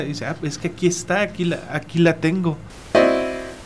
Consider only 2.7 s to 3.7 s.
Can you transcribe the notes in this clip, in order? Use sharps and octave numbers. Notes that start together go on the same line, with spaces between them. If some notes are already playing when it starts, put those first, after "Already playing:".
C4 E4 F#4 D5 D#5